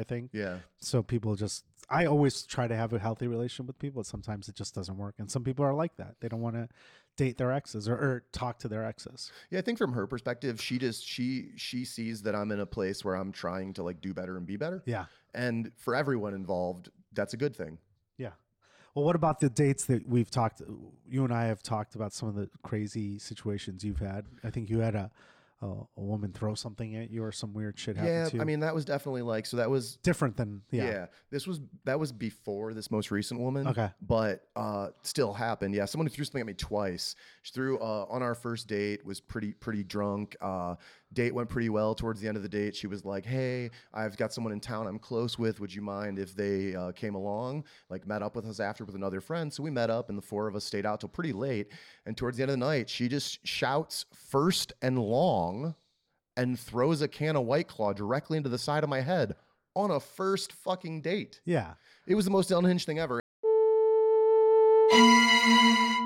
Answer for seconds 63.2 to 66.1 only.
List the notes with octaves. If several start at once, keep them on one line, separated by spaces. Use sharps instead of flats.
A4
A#3 B5 C7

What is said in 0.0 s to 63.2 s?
I think. yeah So people just. I always try to have a healthy relationship with people. But sometimes it just doesn't work, and some people are like that. They don't want to date their exes or, or talk to their exes. yeah i think from her perspective she just she she sees that i'm in a place where i'm trying to like do better and be better Yeah. and for everyone involved that's a good thing Yeah. Well, what about the dates that we've talked? You and I have talked about some of the crazy situations you've had. I think you had a a, a woman throw something at you or some weird shit happen yeah to you. i mean that was definitely like so that was different than yeah. Yeah. this was that was before this most recent woman. Okay. but uh, still happened. Yeah, someone who threw something at me twice. She threw uh, on our first date. Was pretty pretty drunk. Uh, date went pretty well. Towards the end of the date, she was like, "Hey, I've got someone in town I'm close with. Would you mind if they uh, came along? Like met up with us after with another friend." So we met up, and the four of us stayed out till pretty late. And towards the end of the night, she just shouts first and long and throws a can of White Claw directly into the side of my head on a first fucking date. Yeah. It was the most unhinged thing ever.